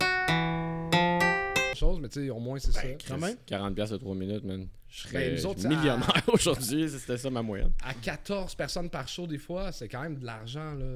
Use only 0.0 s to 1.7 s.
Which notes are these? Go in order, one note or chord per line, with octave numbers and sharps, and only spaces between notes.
F#4
E3
F3
G4
C5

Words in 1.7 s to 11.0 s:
chose, mais tu sais, au moins c'est ça. Quand même. 40$ piastres de 3 minutes, man. Je serais Ben, autres, millionnaire aujourd'hui c'était ça ma moyenne. À 14 personnes par show, des fois, c'est quand même de l'argent, là.